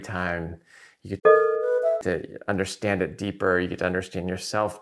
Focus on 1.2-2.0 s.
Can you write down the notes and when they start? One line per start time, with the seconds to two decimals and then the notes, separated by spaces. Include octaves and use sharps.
1.25 A4 A#4 D#5
1.61 B4
1.83 E5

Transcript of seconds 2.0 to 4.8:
to understand it deeper, you get to understand yourself